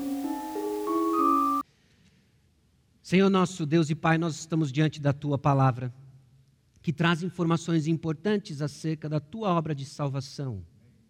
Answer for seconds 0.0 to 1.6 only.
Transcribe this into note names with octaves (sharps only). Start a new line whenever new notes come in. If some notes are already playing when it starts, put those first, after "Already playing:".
Already playing: C4 C#4
D#4
G#4
E4 C#6
D#6
C#4 D6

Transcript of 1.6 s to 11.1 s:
Senhor nosso Deus e Pai, nós estamos diante da tua palavra, que traz informações importantes acerca da tua obra de salvação